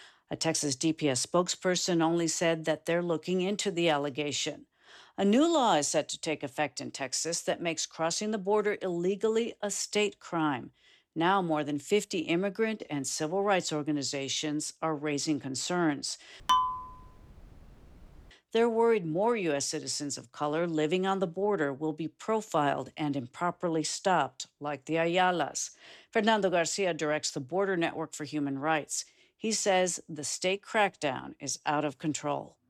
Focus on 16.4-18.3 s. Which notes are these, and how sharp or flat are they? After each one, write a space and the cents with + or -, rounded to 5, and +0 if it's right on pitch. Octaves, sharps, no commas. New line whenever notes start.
B5 +45 D6 -5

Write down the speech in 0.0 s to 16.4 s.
A Texas DPS spokesperson only said that they're looking into the allegation. A new law is set to take effect in Texas that makes crossing the border illegally a state crime. Now, more than 50 immigrant and civil rights organizations are raising concerns.